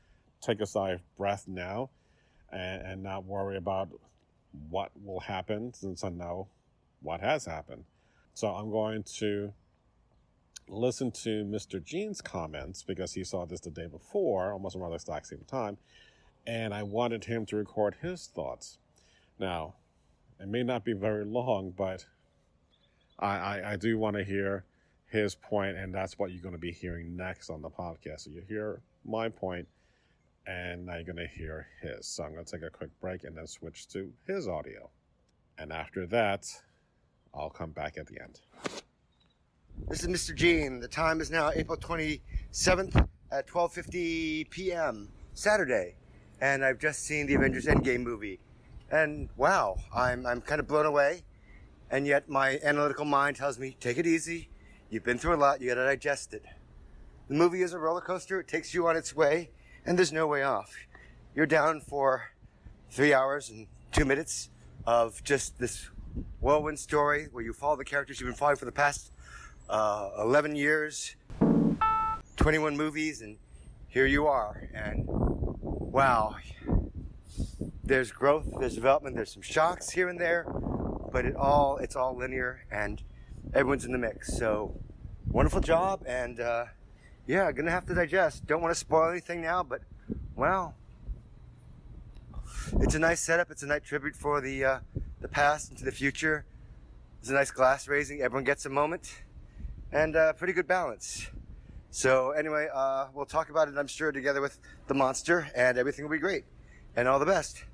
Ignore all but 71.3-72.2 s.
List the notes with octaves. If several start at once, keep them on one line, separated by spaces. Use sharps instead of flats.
E3 F#3 A3 A#3 C#4 D4
A5 E6